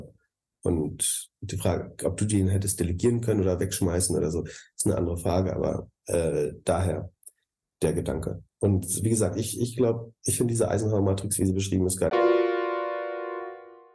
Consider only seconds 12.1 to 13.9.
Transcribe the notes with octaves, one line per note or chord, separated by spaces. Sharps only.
F4 F#4 A#4 B4 D5 F#5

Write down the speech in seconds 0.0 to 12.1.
Und die Frage, ob du die hättest delegieren können oder wegschmeißen oder so, ist eine andere Frage, aber äh, daher der Gedanke. Und wie gesagt, ich, ich glaube, ich finde diese Eisenhower-Matrix, wie sie beschrieben ist, gar